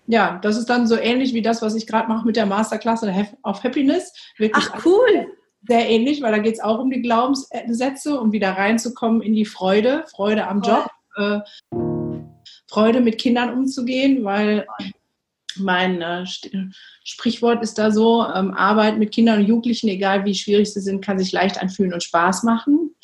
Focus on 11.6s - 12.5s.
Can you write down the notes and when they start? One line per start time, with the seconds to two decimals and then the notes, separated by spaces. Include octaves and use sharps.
11.72 A#2
11.76 F2
11.79 D#3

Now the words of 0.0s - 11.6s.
Ja, das ist dann so ähnlich wie das, was ich gerade mache mit der Masterclass auf Happiness. Wirklich Ach, cool. Sehr ähnlich, weil da geht es auch um die Glaubenssätze und wieder reinzukommen in die Freude, Freude am Job, äh,